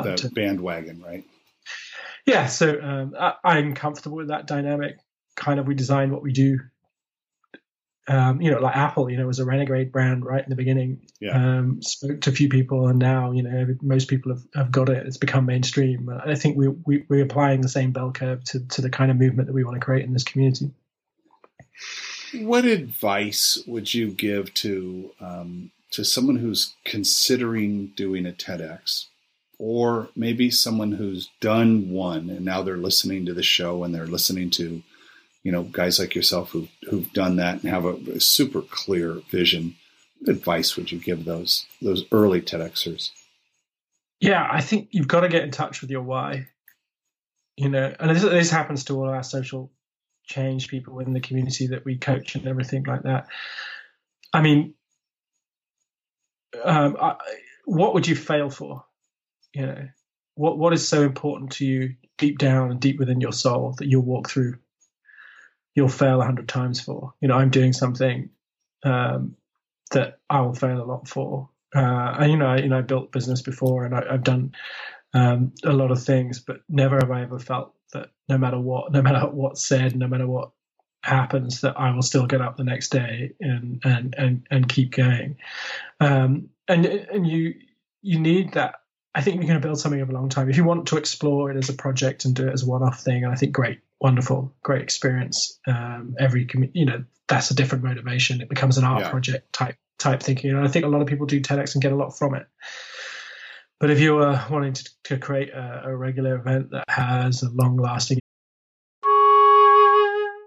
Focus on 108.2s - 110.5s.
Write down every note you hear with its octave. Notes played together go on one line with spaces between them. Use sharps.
G#4 C#6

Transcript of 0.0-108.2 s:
the to, bandwagon, right? Yeah, so um, I, am comfortable with that dynamic. Kind of, we design what we do. Um, you know, like Apple, you know, was a renegade brand right in the beginning. Yeah. Um, spoke to a few people, and now, you know, most people have, have got it. It's become mainstream. I think we, we, we're applying the same bell curve to, to the kind of movement that we want to create in this community. What advice would you give to um, to someone who's considering doing a TEDx, or maybe someone who's done one and now they're listening to the show and they're listening to, you know, guys like yourself who who've done that and have a, a super clear vision? What advice would you give those those early TEDxers? Yeah, I think you've got to get in touch with your why. You know, and this, this happens to all our social change people within the community that we coach and everything like that. I mean, um, I, what would you fail for? You know, what what is so important to you deep down and deep within your soul that you'll walk through, you'll fail a hundred times for? You know, I'm doing something um, that I will fail a lot for. Uh, and you know, I, you know, I built business before, and I, have done um, a lot of things, but never have I ever felt that no matter what, no matter what's said, no matter what happens, that I will still get up the next day and and and and keep going. Um, and and you you need that. I think you're going to build something over a long time. If you want to explore it as a project and do it as a one-off thing, and I think great, wonderful, great experience. Um, every you know that's a different motivation. It becomes an art yeah. project type type thinking, and I think a lot of people do TEDx and get a lot from it. But if you are wanting to, create a, a, regular event that has a long-lasting